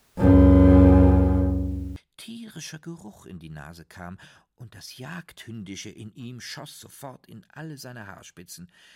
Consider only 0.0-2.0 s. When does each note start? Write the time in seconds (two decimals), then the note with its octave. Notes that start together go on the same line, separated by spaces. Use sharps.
0.18 C#2 F#2